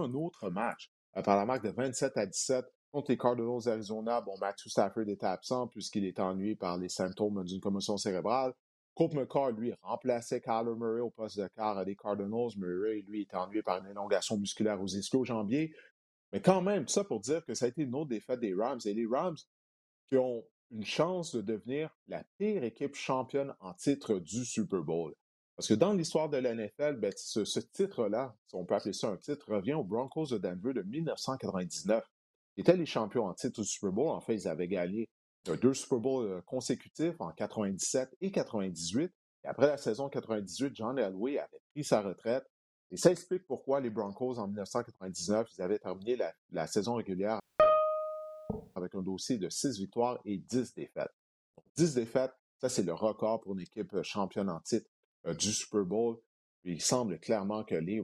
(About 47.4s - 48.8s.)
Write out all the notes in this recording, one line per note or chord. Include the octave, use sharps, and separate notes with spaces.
D#5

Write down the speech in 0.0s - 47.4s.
un autre match euh, par la marque de 27 à 17 contre les Cardinals d'Arizona. Bon, Matthew Stafford était absent puisqu'il est ennuyé par les symptômes d'une commotion cérébrale. Colt McCall, lui, remplaçait Kyler Murray au poste de quart des Cardinals. Murray, lui, est ennuyé par une élongation musculaire aux ischio-jambiers. Mais quand même, ça pour dire que ça a été une autre défaite des Rams. Et les Rams qui ont une chance de devenir la pire équipe championne en titre du Super Bowl. Parce que dans l'histoire de la NFL, ben, ce, ce titre-là, si on peut appeler ça un titre, revient aux Broncos de Denver de 1999. Étaient les champions en titre du Super Bowl. En fait, ils avaient gagné deux Super Bowls euh, consécutifs en 97 et 98. Et après la saison 98, John Elway avait pris sa retraite. Et ça explique pourquoi les Broncos, en 1999, ils avaient terminé la, saison régulière